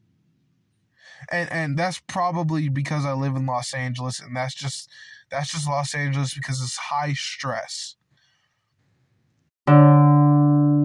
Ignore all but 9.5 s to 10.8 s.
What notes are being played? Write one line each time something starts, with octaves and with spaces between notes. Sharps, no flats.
D3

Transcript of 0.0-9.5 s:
And and that's probably because I live in Los Angeles and that's just that's just Los Angeles because it's high stress.